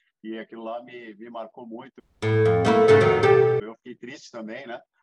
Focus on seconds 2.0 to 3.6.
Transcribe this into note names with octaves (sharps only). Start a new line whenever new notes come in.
A2
F2
A3 A#3 E4
G#2 C#3 A3
F2 D#3 F#3
B2 G4 A4